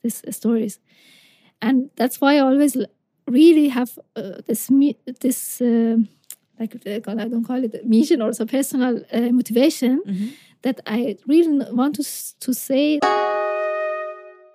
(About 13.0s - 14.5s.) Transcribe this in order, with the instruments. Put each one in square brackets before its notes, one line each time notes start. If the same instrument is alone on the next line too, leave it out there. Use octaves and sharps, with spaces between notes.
[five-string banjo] F#4 G#4 [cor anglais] D#5